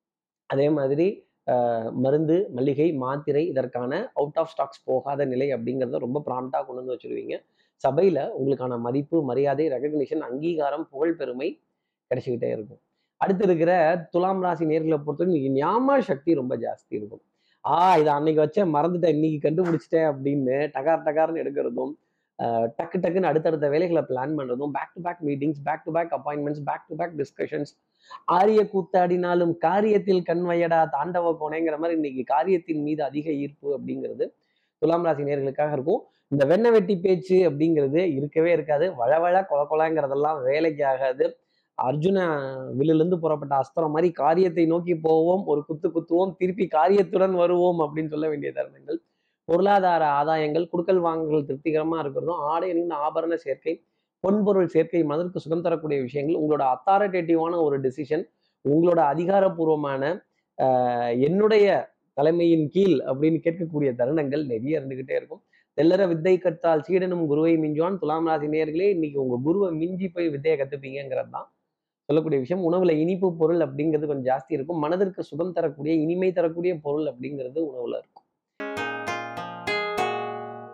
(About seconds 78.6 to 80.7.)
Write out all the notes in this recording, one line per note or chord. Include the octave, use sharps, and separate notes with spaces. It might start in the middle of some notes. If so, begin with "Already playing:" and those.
Already playing: G#3 C#4
A#2 D#4
A#2 F4
F3
G#3 G#4
A#2 F#4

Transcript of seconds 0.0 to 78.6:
அதே மாதிரி மருந்து மளிகை மாத்திரை இதற்கான அவுட் ஆஃப் ஸ்டாக்ஸ் போகாத நிலை அப்படிங்கிறத ரொம்ப ப்ராம்ப்டாக கொண்டு வந்து வச்சிருவீங்க. சபையில உங்களுக்கான மதிப்பு மரியாதை ரெகக்னிஷன் அங்கீகாரம் புகழ் பெருமை கிடைச்சிக்கிட்டே இருக்கும். அடுத்து இருக்கிற துலாம் ராசி நேர்களை பொறுத்தவரைக்கும் இன்னைக்கு ஞாபக சக்தி ரொம்ப ஜாஸ்தி இருக்கும். ஆ இதை அன்னைக்கு வச்சேன் மறந்துட்டேன் இன்னைக்கு கண்டுபிடிச்சிட்டேன் அப்படின்னு டகார் டகார்னு எடுக்கிறதும் டக்கு டக்குன்னு அடுத்தடுத்த வேலைகளை பிளான் பண்ணுறதும் back to back meetings back to back appointments back to back discussions ஆரிய கூத்தாடினாலும் காரியத்தில் கண்வையடா தாண்டவ கோணைங்கிற மாதிரி இன்னைக்கு காரியத்தின் மீது அதிக ஈர்ப்பு அப்படிங்கிறது துலாம் ராசி நேர்களுக்காக இருக்கும். இந்த வெண்ண வெட்டி பேச்சு அப்படிங்கிறது இருக்கவே இருக்காது. வளவள கொல கொலங்கிறதெல்லாம் வேலைக்கு ஆகாது. அர்ஜுன வில்லிலிருந்து புறப்பட்ட அஸ்திரம் மாதிரி காரியத்தை நோக்கி போவோம். ஒரு குத்து குத்துவோம். திருப்பி காரியத்துடன் வருவோம் அப்படின்னு சொல்ல வேண்டிய தருணங்கள். பொருளாதார ஆதாயங்கள் குடுக்கல் வாங்கல் திருப்திகரமா இருக்கிறதும் ஆடை ஆபரண சேர்க்கை பொன்பொருள் சேர்க்கை மனதிற்கு சுகம் தரக்கூடிய விஷயங்கள் உங்களோட அத்தாரிட்டேட்டிவான ஒரு டிசிஷன் உங்களோட அதிகாரப்பூர்வமான ஆஹ், என்னுடைய தலைமையின் கீழ் அப்படின்னு கேட்கக்கூடிய தருணங்கள் நிறைய இருந்துகிட்டே இருக்கும். தெல்லற வித்தை கற்றால் சீடனும் குருவை மிஞ்சுவான். துலாம் ராசி நேர்களே இன்னைக்கு உங்க குருவை மிஞ்சி போய் வித்தையை கத்துப்பீங்கிறது தான் சொல்லக்கூடிய விஷயம். உணவுல இனிப்பு பொருள் அப்படிங்கிறது கொஞ்சம் ஜாஸ்தி இருக்கும். மனதிற்கு சுகம் தரக்கூடிய இனிமை தரக்கூடிய பொருள் அப்படிங்கிறது உணவுல இருக்கும்.